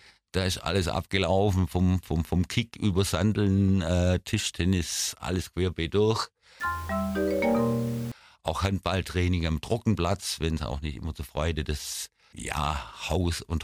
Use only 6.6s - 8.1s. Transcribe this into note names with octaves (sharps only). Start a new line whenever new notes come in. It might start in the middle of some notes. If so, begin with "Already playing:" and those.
E2 C6 F6 A6
G3 E5 C6 E6
D#4 G4 B4 D5
B4 C#5
A#3 A#4 C#5 D5 G5 G#5
B2 A#4 C6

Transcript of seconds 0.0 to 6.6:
Da ist alles abgelaufen, vom, vom, vom Kick über Sandeln, äh, Tischtennis, alles querbeet durch.